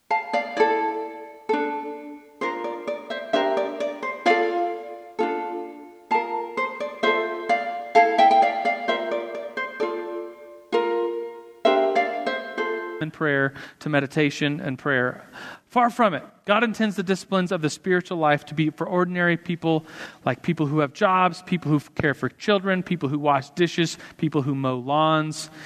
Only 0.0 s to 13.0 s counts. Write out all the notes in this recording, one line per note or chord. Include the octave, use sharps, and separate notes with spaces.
F5 A5
D5 F5
E4 A4 D5
D4 A4
D4 F4 A#4 C5
D5
D5
C5 E5
D4 G4 A#4 C5 E5
D5
D5
C5
F4 A4 D5 F5
D4 F4 A4
F4 A#4 F5 A5
C5
D5
F4 A4 C5 E5
D5 F5
E4 A4 F5 A5
E5 G5
G5
D5 F5
D5 F5
F4 A#4 C5 E5
D5
D5
C5
F4 A4 D5
F4 A#4
D4 G4 A#4 C5 E5
D5 F5
C5 E5
F4 A4 C5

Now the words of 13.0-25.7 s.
in prayer to meditation and prayer. Far from it. God intends the disciplines of the spiritual life to be for ordinary people, like people who have jobs, people who care for children, people who wash dishes, people who mow lawns.